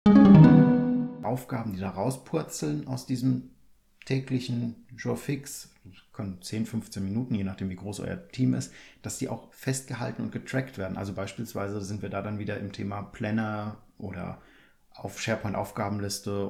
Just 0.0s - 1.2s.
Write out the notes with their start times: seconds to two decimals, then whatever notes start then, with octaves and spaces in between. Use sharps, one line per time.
0.06 G#3
0.15 C#4
0.25 G3
0.35 D#3
0.44 B3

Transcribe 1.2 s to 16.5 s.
Aufgaben, die da rauspurzeln aus diesem täglichen Jour fix, können 10, 15 Minuten, je nachdem wie groß euer Team ist, dass die auch festgehalten und getrackt werden. Also beispielsweise sind wir da dann wieder im Thema Planner oder auf SharePoint Aufgabenliste